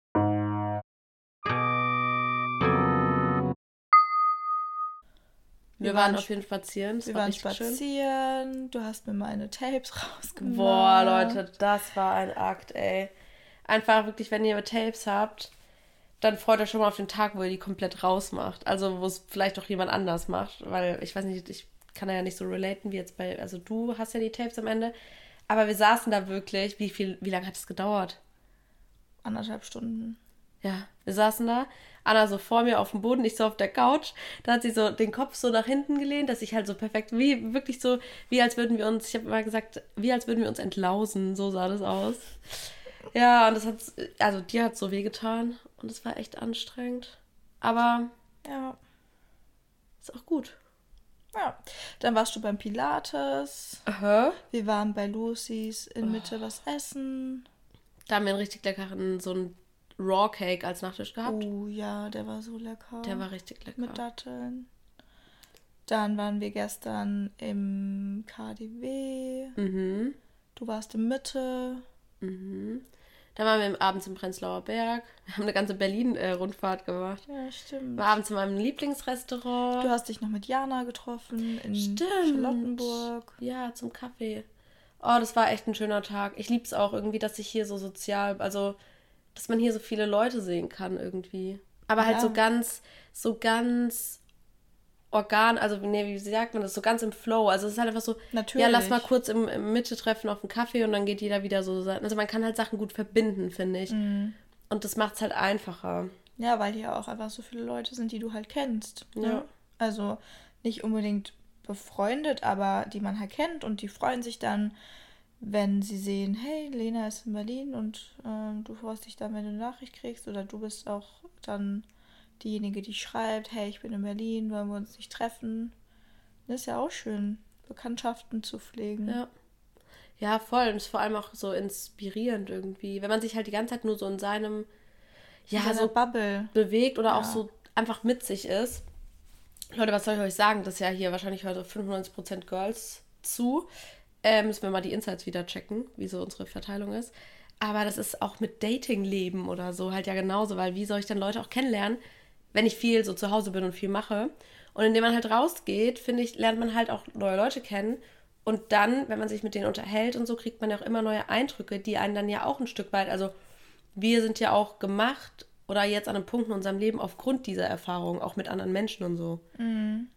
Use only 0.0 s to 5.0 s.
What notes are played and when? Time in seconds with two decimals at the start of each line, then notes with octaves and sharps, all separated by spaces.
0.15 G#2
1.46 B2 G#4 D#5 D6
2.61 F2 C#3 F#3 A#3 B3 A4 D#5 G#5
3.93 D#6